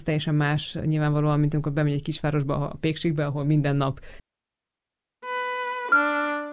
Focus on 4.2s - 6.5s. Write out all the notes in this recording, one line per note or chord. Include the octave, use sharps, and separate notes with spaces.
B4
D4 F6